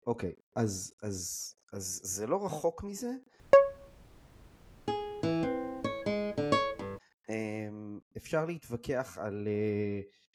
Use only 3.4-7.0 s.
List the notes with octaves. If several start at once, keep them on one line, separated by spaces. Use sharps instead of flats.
C#5
G#4
E3
C4
C#5
G#3
D3
C#5
G2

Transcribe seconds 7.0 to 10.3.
אמ, אפשר להתווכח על אה,